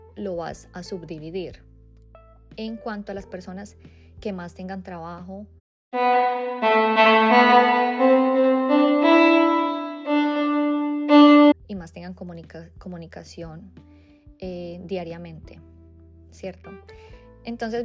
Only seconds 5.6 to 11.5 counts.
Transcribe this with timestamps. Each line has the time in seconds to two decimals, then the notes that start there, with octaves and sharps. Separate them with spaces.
5.94 B3
6.62 A3
6.96 A3
7.31 B3
7.99 C4
8.35 C4
8.69 D4
9.03 E4
10.06 D4
11.09 D4